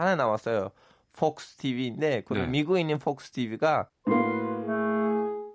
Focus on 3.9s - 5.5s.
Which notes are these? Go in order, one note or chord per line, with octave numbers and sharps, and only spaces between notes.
A2 A#3 F#4 B4 C6
A3 G#4